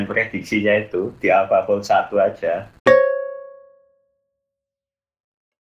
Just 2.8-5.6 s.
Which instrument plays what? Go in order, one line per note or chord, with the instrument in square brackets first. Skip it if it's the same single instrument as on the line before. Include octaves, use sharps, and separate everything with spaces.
[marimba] C5 [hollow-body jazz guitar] C#5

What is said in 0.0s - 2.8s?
prediksinya itu di AlphaFold 1 aja